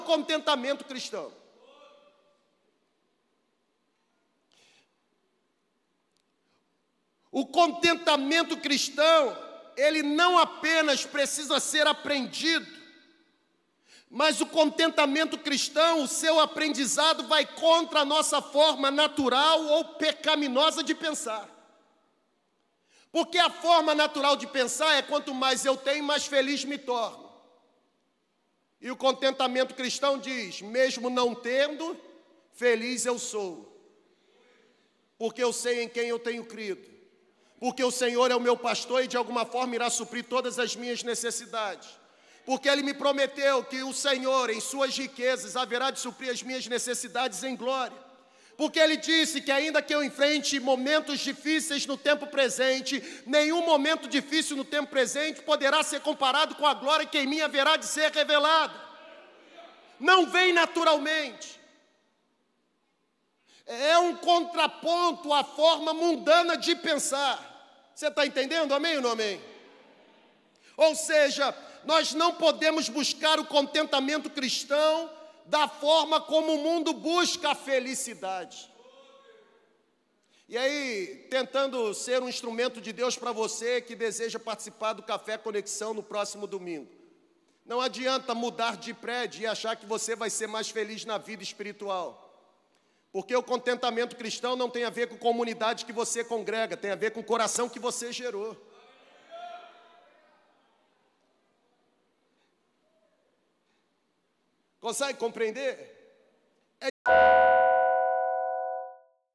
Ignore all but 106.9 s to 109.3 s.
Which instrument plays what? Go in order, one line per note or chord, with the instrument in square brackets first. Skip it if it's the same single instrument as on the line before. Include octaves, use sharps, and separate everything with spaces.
[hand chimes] C5 E5 F#5 B5 F#6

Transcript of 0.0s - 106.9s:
contentamento cristão. O contentamento cristão ele não apenas precisa ser aprendido, mas o contentamento cristão, o seu aprendizado vai contra a nossa forma natural ou pecaminosa de pensar. Porque a forma natural de pensar é quanto mais eu tenho, mais feliz me torno. E o contentamento cristão diz: mesmo não tendo, feliz eu sou, porque eu sei em quem eu tenho crido porque o Senhor é o meu pastor e de alguma forma irá suprir todas as minhas necessidades. Porque Ele me prometeu que o Senhor, em Suas riquezas, haverá de suprir as minhas necessidades em glória. Porque Ele disse que, ainda que eu enfrente momentos difíceis no tempo presente, nenhum momento difícil no tempo presente poderá ser comparado com a glória que em mim haverá de ser revelada. Não vem naturalmente é um contraponto à forma mundana de pensar. Você está entendendo? Amém ou não amém? Ou seja, nós não podemos buscar o contentamento cristão da forma como o mundo busca a felicidade. E aí, tentando ser um instrumento de Deus para você que deseja participar do Café Conexão no próximo domingo. Não adianta mudar de prédio e achar que você vai ser mais feliz na vida espiritual. Porque o contentamento cristão não tem a ver com comunidade que você congrega, tem a ver com o coração que você gerou. Consegue compreender? É